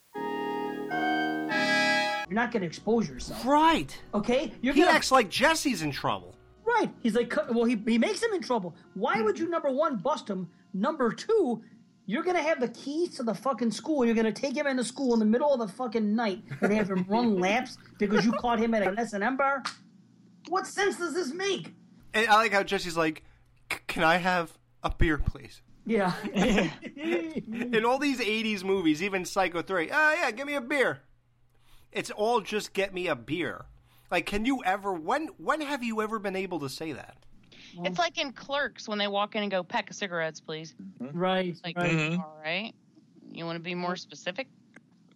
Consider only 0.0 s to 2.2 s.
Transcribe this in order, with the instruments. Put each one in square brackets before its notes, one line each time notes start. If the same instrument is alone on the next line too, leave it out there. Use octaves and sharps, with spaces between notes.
[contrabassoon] D#1 [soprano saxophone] G#4 [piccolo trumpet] A#5
[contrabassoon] D#2 [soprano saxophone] F#5 [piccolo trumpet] G6
[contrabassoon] D1 [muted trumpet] E4 [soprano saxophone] D#5 [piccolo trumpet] G#5